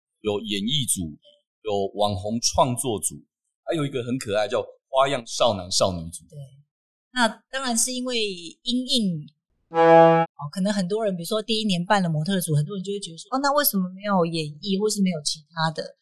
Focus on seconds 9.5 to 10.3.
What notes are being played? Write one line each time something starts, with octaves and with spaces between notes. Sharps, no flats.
E3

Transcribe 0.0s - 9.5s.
有演艺组，有网红创作组，还有一个很可爱叫花样少男少女组。对，那当然是因为因应。